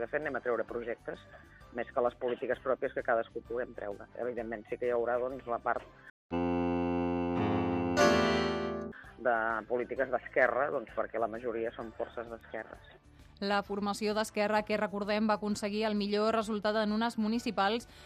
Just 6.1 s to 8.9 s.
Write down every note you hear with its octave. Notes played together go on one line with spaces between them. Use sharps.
F2
G#2
E2 A3 D4 F4 G4 C#5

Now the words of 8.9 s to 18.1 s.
de polítiques d'esquerra, doncs, perquè la majoria són forces d'esquerres. La formació d'Esquerra, que recordem va aconseguir el millor resultat en unes municipals,